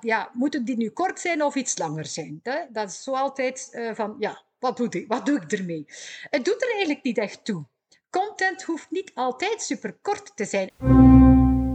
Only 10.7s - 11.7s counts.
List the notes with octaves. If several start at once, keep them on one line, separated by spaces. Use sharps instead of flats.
C2 B2 C4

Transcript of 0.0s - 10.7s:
ja, moeten die nu kort zijn of iets langer zijn. Dat is zo altijd uh, van, ja, wat doe, ik, wat doe ik ermee? Het doet er eigenlijk niet echt toe. Content hoeft niet altijd super kort te zijn.